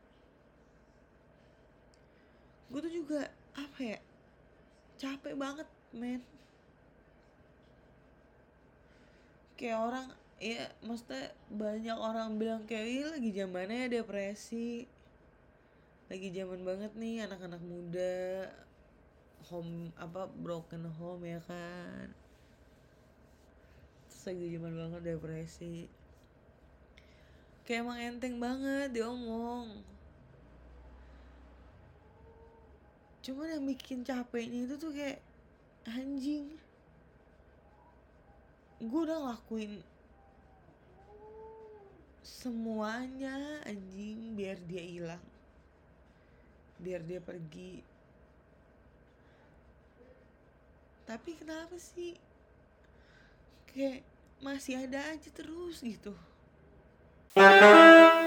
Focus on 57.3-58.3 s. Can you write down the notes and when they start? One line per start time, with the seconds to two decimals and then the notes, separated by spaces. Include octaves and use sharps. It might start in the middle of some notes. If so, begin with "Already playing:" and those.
57.37 G3
57.49 G4
57.61 G#3
57.73 E4